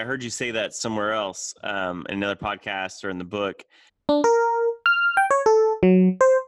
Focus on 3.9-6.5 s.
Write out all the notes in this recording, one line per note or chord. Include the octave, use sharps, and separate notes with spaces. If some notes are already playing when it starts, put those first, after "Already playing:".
D4
A#4
F6
G5
C#5
A4
F#3
C5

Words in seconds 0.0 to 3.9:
I heard you say that somewhere else um, in another podcast or in the book.